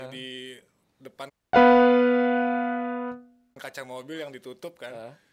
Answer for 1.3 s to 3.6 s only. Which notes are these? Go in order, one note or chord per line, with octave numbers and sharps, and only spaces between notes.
B3 B4 F5 F#5